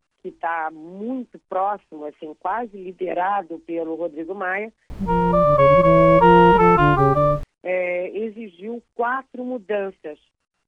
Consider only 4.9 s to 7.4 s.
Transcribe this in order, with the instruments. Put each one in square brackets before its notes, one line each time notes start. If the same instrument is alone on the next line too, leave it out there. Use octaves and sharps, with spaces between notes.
[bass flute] G3
[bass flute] F3 [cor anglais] A#4
[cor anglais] D5
[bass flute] D3
[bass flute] C#3 [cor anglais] C#5
[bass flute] D3
F3
[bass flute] E3 [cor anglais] C#5
[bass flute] F3 [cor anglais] A#4
[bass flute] G3
[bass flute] F3 [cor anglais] A4
[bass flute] D3 [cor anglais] F4
[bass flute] C#3 [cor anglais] G4
[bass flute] D3 [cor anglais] D5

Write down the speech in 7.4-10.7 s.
é, exigiu quatro mudanças.